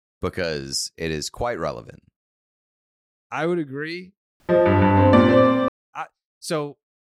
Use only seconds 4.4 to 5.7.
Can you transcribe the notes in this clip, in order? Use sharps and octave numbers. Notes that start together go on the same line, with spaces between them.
F3 D#5
G2
G2
C4
A#2 D5
C4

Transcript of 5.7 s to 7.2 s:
I, so